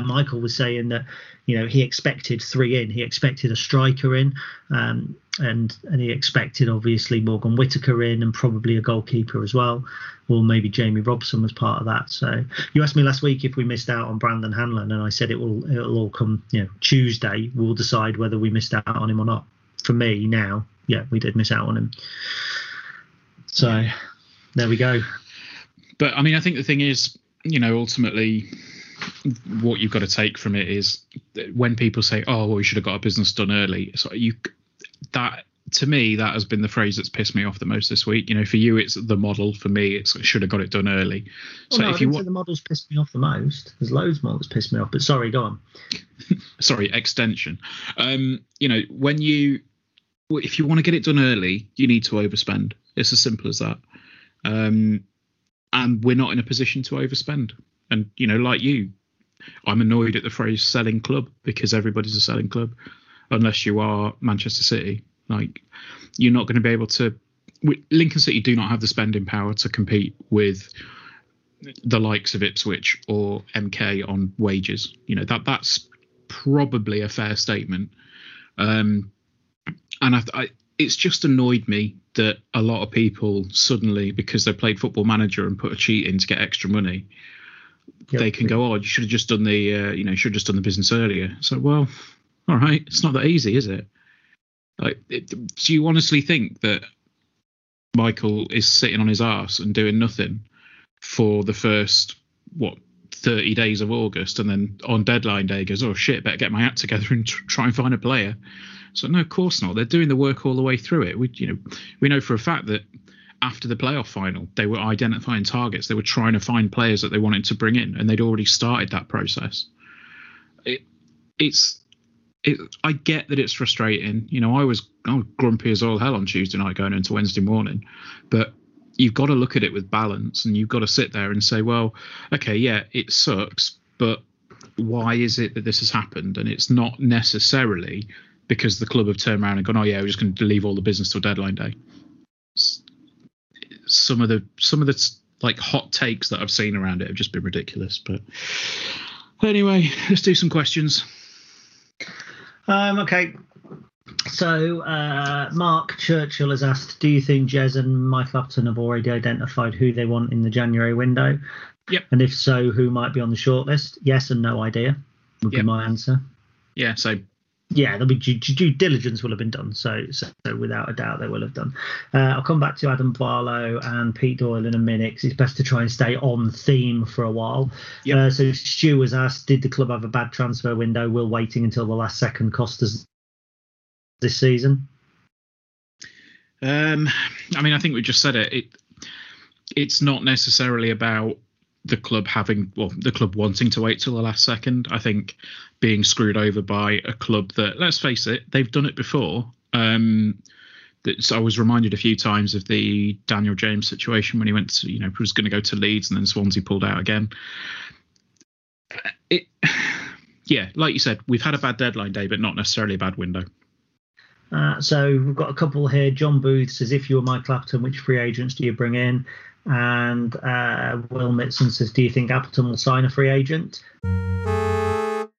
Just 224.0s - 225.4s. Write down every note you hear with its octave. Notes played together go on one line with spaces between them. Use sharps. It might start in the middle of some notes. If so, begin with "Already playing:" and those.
F#2 A#4
A3 G#4 A4